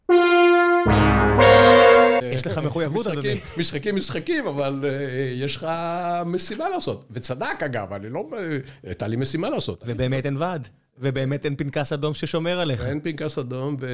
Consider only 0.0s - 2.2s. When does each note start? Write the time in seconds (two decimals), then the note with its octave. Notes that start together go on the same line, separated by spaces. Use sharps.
0.09 F4
0.86 C2 G#2
1.37 B3 A#4 C5 C#5 F5